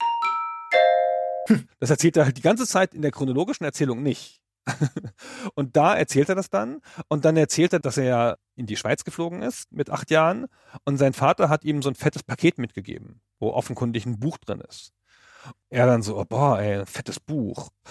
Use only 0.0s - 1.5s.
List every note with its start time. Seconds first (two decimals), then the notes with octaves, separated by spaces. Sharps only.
0.01 A#5
0.22 E6 D7
0.72 C5 D#5 F5 A6 C7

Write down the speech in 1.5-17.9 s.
Das erzählt er halt die ganze Zeit in der chronologischen Erzählung nicht. und da erzählt er das dann und dann erzählt er, dass er in die Schweiz geflogen ist mit acht Jahren und sein Vater hat ihm so ein fettes Paket mitgegeben, wo offenkundig ein Buch drin ist. Er dann so, oh, boah, ey, ein fettes Buch.